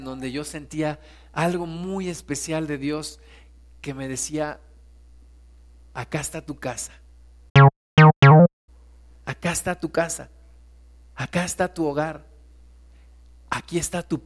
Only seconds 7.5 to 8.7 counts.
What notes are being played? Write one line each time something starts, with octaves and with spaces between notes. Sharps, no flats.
C#3
D#3
C#3
D#3
F3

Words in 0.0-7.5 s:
donde yo sentía algo muy especial de Dios que me decía, acá está tu casa,